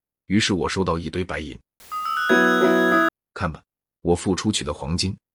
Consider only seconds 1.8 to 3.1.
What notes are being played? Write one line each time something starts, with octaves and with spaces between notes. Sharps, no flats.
D#6
E6
F#6
F#3 B3 E4 G#6
F#6
F#3 B3 E4
E4 D#6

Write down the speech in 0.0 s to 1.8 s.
于是我收到一堆白银。